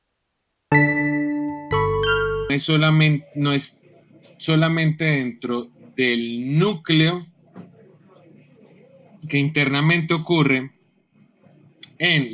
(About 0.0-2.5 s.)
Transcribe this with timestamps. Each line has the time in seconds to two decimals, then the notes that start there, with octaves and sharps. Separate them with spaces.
0.72 D3 D4 A5 B6
1.71 G1 A4 B5 C#6
2.03 F6 G6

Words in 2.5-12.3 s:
es solamente, no es solamente dentro del núcleo que internamente ocurre en